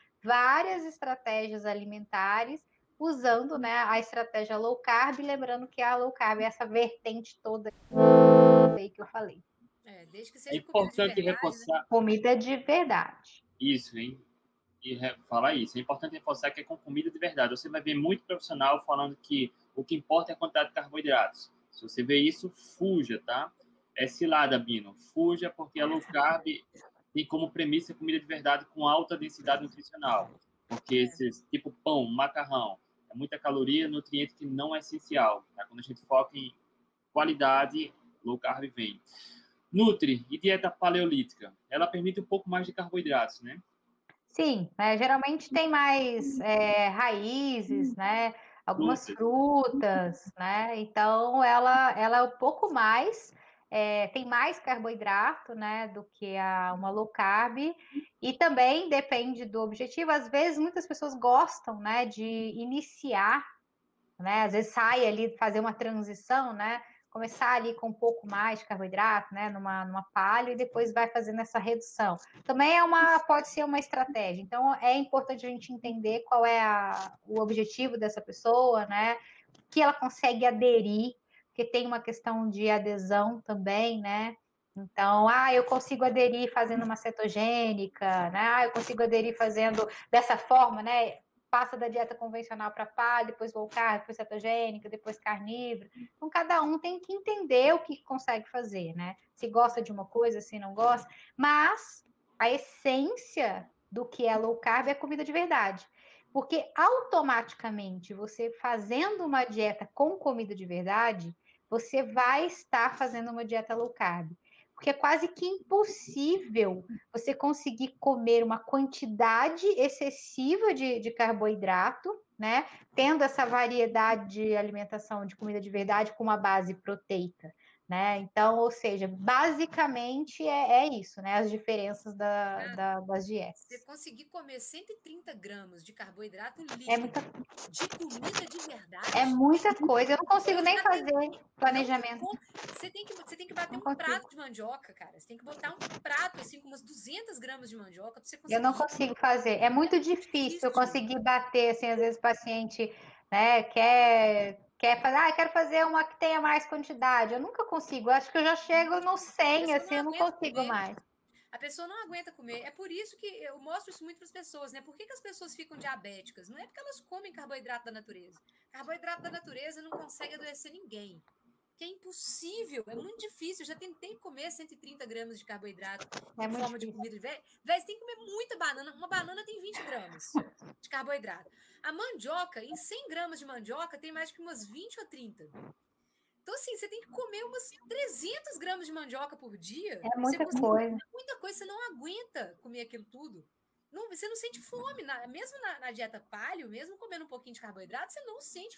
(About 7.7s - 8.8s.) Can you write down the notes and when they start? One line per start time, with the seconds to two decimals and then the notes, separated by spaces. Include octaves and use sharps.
7.93 E3 A3 C4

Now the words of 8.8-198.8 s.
aí que eu falei. É, desde que seja é importante comida de verdade, reforçar. Né? Comida de verdade. Isso, hein? E falar isso. É importante reforçar que é com comida de verdade. Você vai ver muito profissional falando que o que importa é a quantidade de carboidratos. Se você vê isso, fuja, tá? É cilada, Bino. Fuja, porque a low carb tem como premissa comida de verdade com alta densidade nutricional. Porque esses, tipo pão, macarrão, é muita caloria, nutriente que não é essencial. Tá? Quando a gente foca em qualidade, low carb vem. Nutri e dieta paleolítica. Ela permite um pouco mais de carboidratos, né? Sim, né, geralmente tem mais é, raízes, né? Algumas frutas, né? Então ela, ela é um pouco mais, é, tem mais carboidrato, né? Do que a, uma low carb. E também depende do objetivo. Às vezes muitas pessoas gostam, né? De iniciar, né? Às vezes sai ali fazer uma transição, né? Começar ali com um pouco mais de carboidrato, né, numa, numa palha, e depois vai fazendo essa redução. Também é uma, pode ser uma estratégia. Então, é importante a gente entender qual é a, o objetivo dessa pessoa, né, que ela consegue aderir, porque tem uma questão de adesão também, né, então, ah, eu consigo aderir fazendo uma cetogênica, né? Ah, eu consigo aderir fazendo dessa forma, né? Passa da dieta convencional para palha, depois low carb, depois cetogênica, depois carnívora. Então, cada um tem que entender o que consegue fazer, né? Se gosta de uma coisa, se não gosta. Mas a essência do que é low carb é comida de verdade. Porque automaticamente você fazendo uma dieta com comida de verdade, você vai estar fazendo uma dieta low carb. Porque é quase que impossível você conseguir comer uma quantidade excessiva de, de carboidrato, né? Tendo essa variedade de alimentação de comida de verdade com uma base proteica. Né? Então, ou seja, basicamente é, é isso, né? As diferenças da, da, das dietas. Você conseguir comer 130 gramas de carboidrato líquido é muita... de comida de verdade. É muita coisa. Eu não consigo nem fazer planejamento. Você tem que, você tem que bater não um consigo. prato de mandioca, cara. Você tem que botar um prato, assim, com umas 200 gramas de mandioca para você conseguir. Eu não consigo fazer. É muito difícil eu conseguir bater, assim, às vezes o paciente né, quer quer fazer, ah, quero fazer uma que tenha mais quantidade. Eu nunca consigo. Eu acho que eu já chego no 100, assim, eu não consigo comer. mais. A pessoa não aguenta comer. É por isso que eu mostro isso muito para as pessoas, né? Por que, que as pessoas ficam diabéticas? Não é porque elas comem carboidrato da natureza. Carboidrato da natureza não consegue adoecer ninguém que é impossível, é muito difícil. Eu já tentei comer 130 gramas de carboidrato é em forma difícil. de comida. Véi, você tem que comer muita banana. Uma banana tem 20 gramas de carboidrato. A mandioca, em 100 gramas de mandioca, tem mais que umas 20 ou 30. Então, assim, você tem que comer umas 300 gramas de mandioca por dia. É muita coisa. Muita coisa, você não aguenta comer aquilo tudo. Não, você não sente fome. Na, mesmo na, na dieta paleo, mesmo comendo um pouquinho de carboidrato, você não sente